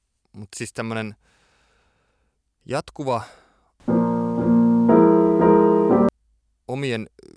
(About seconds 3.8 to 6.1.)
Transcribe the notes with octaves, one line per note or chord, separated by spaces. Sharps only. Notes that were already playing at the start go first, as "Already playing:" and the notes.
A#2 F3 A#3
A#2 F3 A#3
F3 G#3 E4 A#4
F3 G#3 E4 A#4
A#2 G3 C4 G4 A#4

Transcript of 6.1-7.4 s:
omien